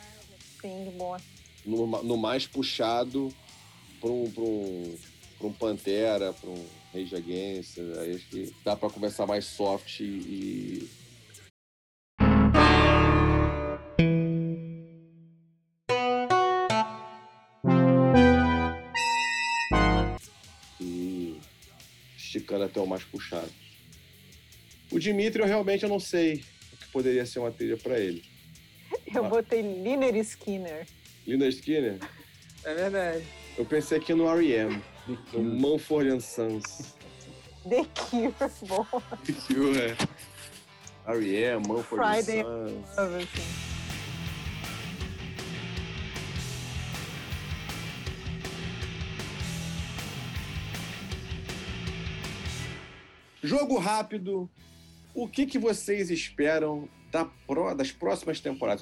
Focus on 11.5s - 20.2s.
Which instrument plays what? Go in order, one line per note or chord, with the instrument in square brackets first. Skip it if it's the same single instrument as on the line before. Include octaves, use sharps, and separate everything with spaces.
[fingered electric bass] D1 [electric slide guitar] G#3 A3 C4
[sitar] B2 D3 F#3 [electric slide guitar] D#4 F4 A4
[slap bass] E3
[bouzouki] B3
F#4
A3
[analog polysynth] C3 F3 C4
E2 B3 B4 G5
A#5 B6 D#7 E7
G#1 D#3 F3 F#5 C6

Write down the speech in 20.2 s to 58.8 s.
e esticando até o mais puxado. O Dimitri, eu realmente eu não sei o que poderia ser uma trilha pra ele. Eu Ah. botei Liner Skinner. Linda Skinner, É verdade. eu pensei aqui no R.E.M., no Cure. Mumford Sons. The Cure, boa. The Cure, é. R.E.M., Mumford Friday. Sons. Assim. Jogo rápido. O que, que vocês esperam da pro- das próximas temporadas?